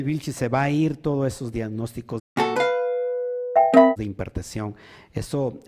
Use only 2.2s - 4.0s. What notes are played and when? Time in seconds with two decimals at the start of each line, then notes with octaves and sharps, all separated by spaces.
2.37 A#2 F#4 A4
2.56 B4 F5
3.56 E5 G5 G#5
3.74 C4 A#4 E5 B5